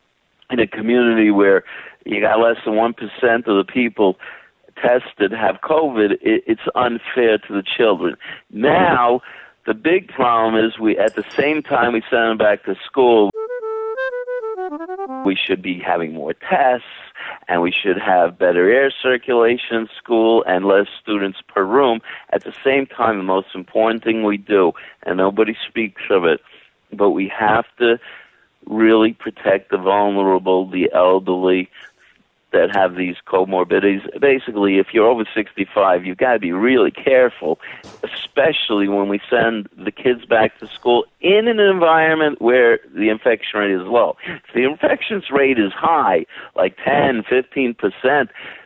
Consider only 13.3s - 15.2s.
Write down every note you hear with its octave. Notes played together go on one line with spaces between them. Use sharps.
A4
B4
A4
C5
B4
B4
A4
F#4
D4
E4
F#4
G4
C4